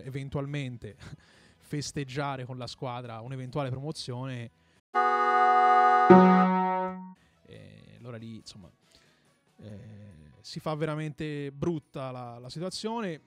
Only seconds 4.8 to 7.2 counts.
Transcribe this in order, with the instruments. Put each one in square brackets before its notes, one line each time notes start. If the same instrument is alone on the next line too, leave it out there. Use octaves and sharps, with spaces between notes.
[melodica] B3 F#4 G#4
[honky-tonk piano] F#3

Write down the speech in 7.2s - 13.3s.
eh, allora lì insomma eh, si fa veramente brutta la, la situazione.